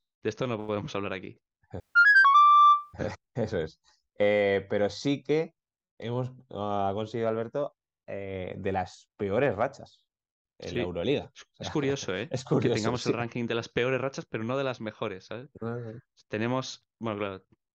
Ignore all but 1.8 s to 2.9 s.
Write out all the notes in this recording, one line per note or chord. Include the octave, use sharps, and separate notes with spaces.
F6
G#6
G6
C#6
D6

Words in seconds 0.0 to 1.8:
de esto no podemos hablar aquí.